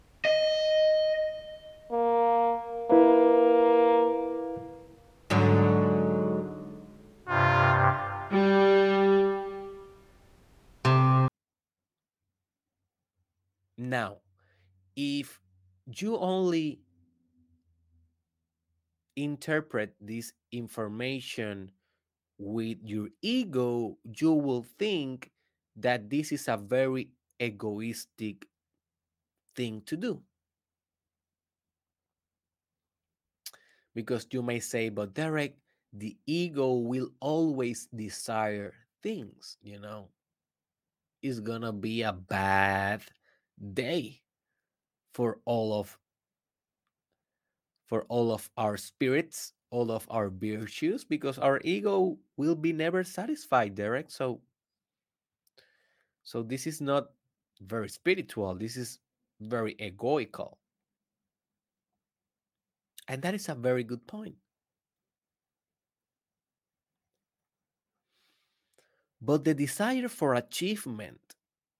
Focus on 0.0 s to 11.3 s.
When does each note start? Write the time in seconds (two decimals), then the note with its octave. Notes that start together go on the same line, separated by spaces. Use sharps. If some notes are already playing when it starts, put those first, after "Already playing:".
0.25 D#5
1.92 A#3
2.91 A#3 E4 B4
5.30 G#2 D3 F#3
7.28 G2 C3 F4
8.32 G3
10.85 C3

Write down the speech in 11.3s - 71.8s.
Now, if you only interpret this information with your ego, you will think that this is a very egoistic thing to do. Because you may say, but Derek, the ego will always desire things, you know. It's gonna be a bad day for all of for all of our spirits, all of our virtues, because our ego will be never satisfied, Derek. So so this is not very spiritual. This is very egoical. And that is a very good point. But the desire for achievement